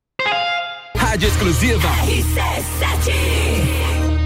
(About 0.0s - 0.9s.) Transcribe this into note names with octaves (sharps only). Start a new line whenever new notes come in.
C5
G#4
F5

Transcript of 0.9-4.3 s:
Rádio Exclusiva. RC7.